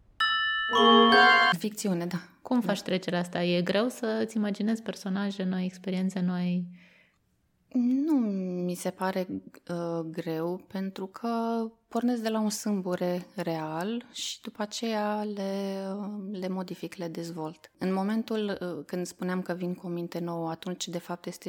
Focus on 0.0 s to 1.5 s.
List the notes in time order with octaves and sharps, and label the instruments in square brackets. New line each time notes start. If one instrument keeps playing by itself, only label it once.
[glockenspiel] E6 A6 F#7
[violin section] A#3 G#4 [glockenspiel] B5 C#6 G7
[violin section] F5 F#5 C6 [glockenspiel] G6 G#6